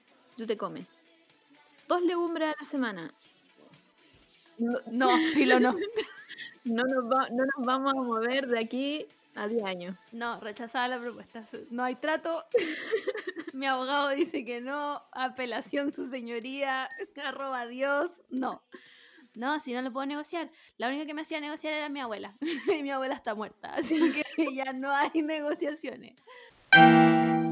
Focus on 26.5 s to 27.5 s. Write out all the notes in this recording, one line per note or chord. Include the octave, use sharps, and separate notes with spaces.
E3 A#3 G5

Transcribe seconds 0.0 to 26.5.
si tú te comes dos legumbres a la semana, no, No, filo no. no nos, va- no nos vamos a mover de aquí a 10 años? No, rechazada la propuesta. No hay trato. Mi abogado dice que no. Apelación, su señoría. Arroba Dios. No. No, si no lo puedo negociar. La única que me hacía negociar era mi abuela. Y mi abuela está muerta. Así que ya no hay negociaciones.